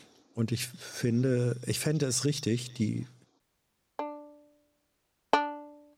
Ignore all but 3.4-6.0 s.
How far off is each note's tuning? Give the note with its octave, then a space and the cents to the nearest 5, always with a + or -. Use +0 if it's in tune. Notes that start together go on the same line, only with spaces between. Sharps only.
D4 +5
D4 +0